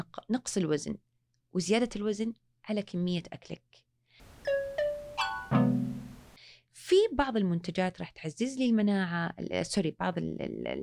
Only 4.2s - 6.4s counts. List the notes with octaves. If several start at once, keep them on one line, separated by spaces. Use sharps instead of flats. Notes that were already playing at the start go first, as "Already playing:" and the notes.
C#5 G#6
D5
G5 A5 B5 C#6 F#6
C3 E3 F#3 G#3 A#3 B3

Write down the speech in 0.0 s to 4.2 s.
نقص الوزن وزيادة الوزن على كمية أكلك.